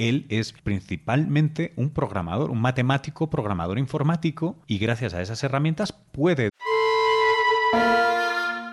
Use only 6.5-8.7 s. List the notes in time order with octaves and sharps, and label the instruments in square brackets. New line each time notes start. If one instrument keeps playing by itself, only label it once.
[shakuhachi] A4 [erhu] B5 [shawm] C6
[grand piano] A#3 [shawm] F4